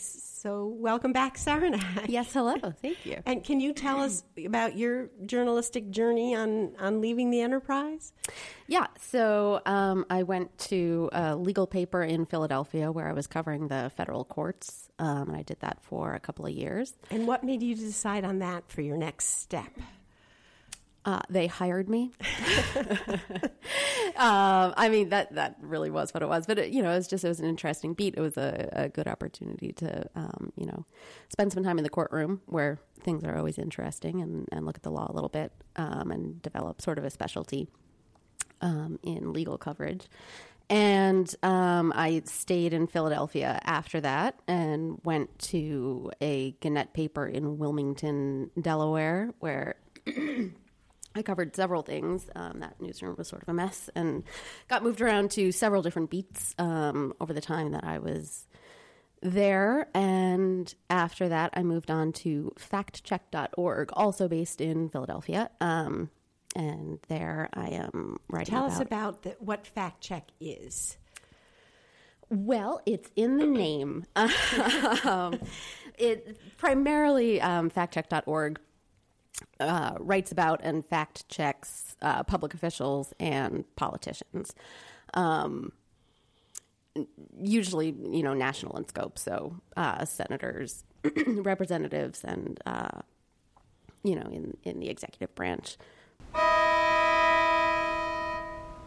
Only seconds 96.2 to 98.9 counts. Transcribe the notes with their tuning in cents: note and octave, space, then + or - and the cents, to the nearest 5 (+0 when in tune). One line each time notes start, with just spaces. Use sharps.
E4 +0 D#5 +0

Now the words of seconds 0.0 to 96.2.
So welcome back, Saranac. Yes, hello. Thank you. And can you tell us about your journalistic journey on, on leaving the Enterprise? Yeah, so um, I went to a legal paper in Philadelphia where I was covering the federal courts, um, and I did that for a couple of years. And what made you decide on that for your next step? Uh, they hired me. um, I mean that that really was what it was, but it, you know, it was just it was an interesting beat. It was a, a good opportunity to um, you know spend some time in the courtroom where things are always interesting and, and look at the law a little bit um, and develop sort of a specialty um, in legal coverage. And um, I stayed in Philadelphia after that and went to a Gannett paper in Wilmington, Delaware, where I covered several things. Um, that newsroom was sort of a mess and got moved around to several different beats um, over the time that I was there. And after that, I moved on to factcheck.org, also based in Philadelphia. Um, and there I am writing. Tell about, us about the, what fact check is. Well, it's in the name. um, it primarily um, factcheck.org uh, writes about and fact checks uh, public officials and politicians. Um, usually, you know, national in scope, so uh, senators, representatives, and uh, you know, in in the executive branch,